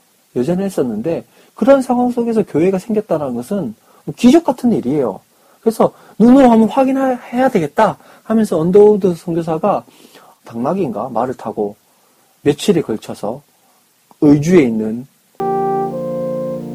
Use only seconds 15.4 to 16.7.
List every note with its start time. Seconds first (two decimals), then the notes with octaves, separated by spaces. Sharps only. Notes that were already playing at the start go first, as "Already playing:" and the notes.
Already playing: D3 F3 A#3 G4
15.92 C5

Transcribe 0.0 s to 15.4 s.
여전했었는데 그런 상황 속에서 교회가 생겼다는 것은 뭐 기적 같은 일이에요. 그래서 눈으로 한번 확인해야 되겠다 하면서 언더우드 선교사가 당나귀인가 말을 타고 며칠에 걸쳐서 의주에 있는